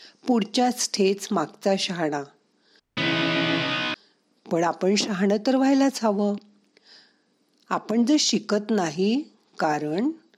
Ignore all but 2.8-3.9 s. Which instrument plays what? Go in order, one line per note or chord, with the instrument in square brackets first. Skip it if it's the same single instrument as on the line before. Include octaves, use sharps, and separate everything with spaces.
[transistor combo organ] C#3 E3 [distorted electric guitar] B3 D#4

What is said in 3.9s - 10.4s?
पण आपण शहाणं तर व्हायलाच हवं. आपण जर शिकत नाही कारण